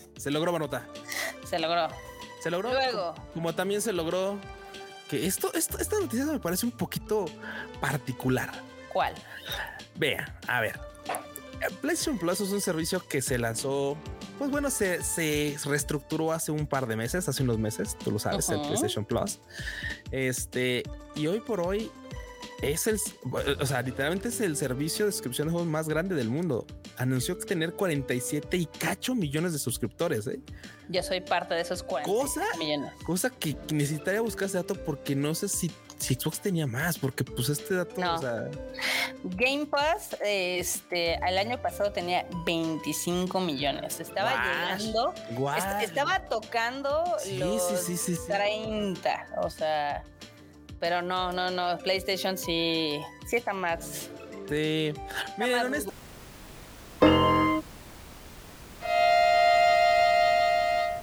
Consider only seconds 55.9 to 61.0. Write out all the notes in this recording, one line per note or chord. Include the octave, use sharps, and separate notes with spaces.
F1 D#4 C5 C6 F7
D#5 F5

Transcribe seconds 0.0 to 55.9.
Se logró, Manota. Se logró. Se logró. Luego. Como también se logró que esto, esto, esta noticia me parece un poquito particular. ¿Cuál? Vea, a ver. PlayStation Plus es un servicio que se lanzó, pues bueno, se, se reestructuró hace un par de meses, hace unos meses, tú lo sabes, el PlayStation Plus. Este, y hoy por hoy es el, o sea, literalmente es el servicio de suscripción de juegos más grande del mundo. Anunció que tener 47 y cacho millones de suscriptores. ¿eh? Yo soy parte de esos 40 cosa, millones. Cosa que necesitaría buscar ese dato porque no sé si, si Xbox tenía más, porque pues este dato, o sea... Game Pass, este, el año pasado tenía 25 millones. Estaba llegando, estaba tocando los 30. O sea, pero no, no, no. PlayStation sí, sí está más. Sí. Miren,